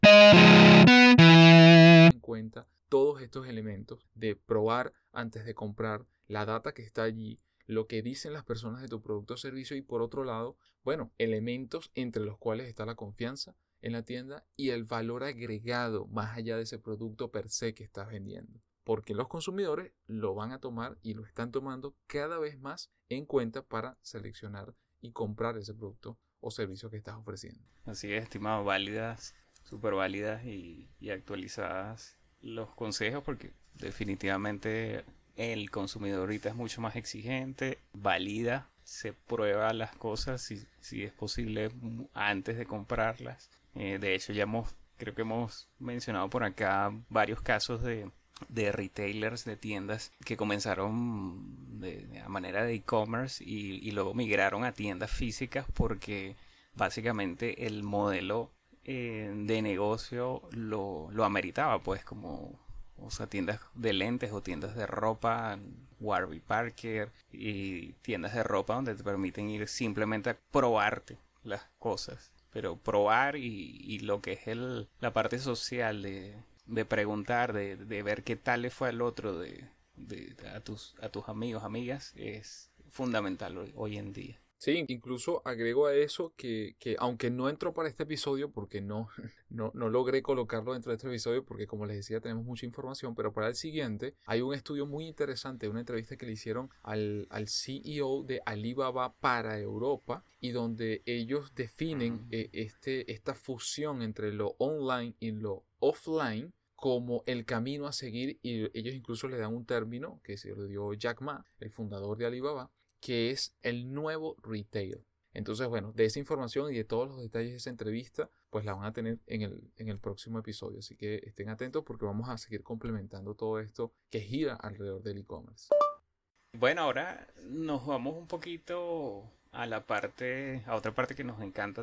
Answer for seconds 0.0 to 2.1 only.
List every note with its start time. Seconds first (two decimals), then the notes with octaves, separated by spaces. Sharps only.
0.04 G#3 D#5
0.34 F3 G#3
0.87 B3
1.19 E3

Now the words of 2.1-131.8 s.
en cuenta todos estos elementos de probar antes de comprar, la data que está allí, lo que dicen las personas de tu producto o servicio y por otro lado, bueno, elementos entre los cuales está la confianza en la tienda y el valor agregado más allá de ese producto per se que estás vendiendo. Porque los consumidores lo van a tomar y lo están tomando cada vez más en cuenta para seleccionar y comprar ese producto o servicio que estás ofreciendo. Así es, estimado, válidas, súper válidas y, y actualizadas los consejos porque definitivamente el consumidor ahorita es mucho más exigente, valida, se prueba las cosas si, si es posible antes de comprarlas. Eh, de hecho, ya hemos, creo que hemos mencionado por acá varios casos de, de retailers, de tiendas que comenzaron de, a manera de e-commerce y, y, luego migraron a tiendas físicas porque básicamente el modelo eh, de negocio lo, lo ameritaba, pues como o sea, tiendas de lentes o tiendas de ropa, Warby Parker y tiendas de ropa donde te permiten ir simplemente a probarte las cosas. Pero probar y, lo que es el, la parte social de, de preguntar, de, de, ver qué tal le fue al otro, de, de, a, tus, a tus amigos, amigas, es fundamental hoy, hoy en día. Sí, incluso agrego a eso que, que, aunque no entró para este episodio porque no, no, no, logré colocarlo dentro de este episodio porque como les decía tenemos mucha información, pero para el siguiente hay un estudio muy interesante, una entrevista que le hicieron al, al CEO de Alibaba para Europa y donde ellos definen eh, este, esta fusión entre lo online y lo offline como el camino a seguir y ellos incluso le dan un término que se lo dio Jack Ma, el fundador de Alibaba, que es el nuevo retail. Entonces, bueno, de esa información y de todos los detalles de esa entrevista, pues la van a tener en el, en el próximo episodio. Así que estén atentos porque vamos a seguir complementando todo esto que gira alrededor del e-commerce. Bueno, ahora nos vamos un poquito a la parte, a otra parte que nos encanta